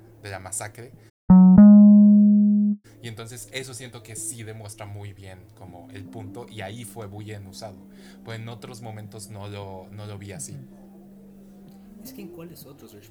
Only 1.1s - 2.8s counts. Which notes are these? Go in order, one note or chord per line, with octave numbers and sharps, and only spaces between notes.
F#3
G#3